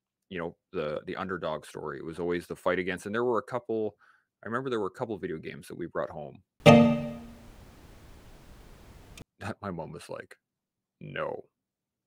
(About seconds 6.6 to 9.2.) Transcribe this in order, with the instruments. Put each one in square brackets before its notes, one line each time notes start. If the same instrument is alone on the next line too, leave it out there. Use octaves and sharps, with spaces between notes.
[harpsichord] D3 A#3 D#5 A5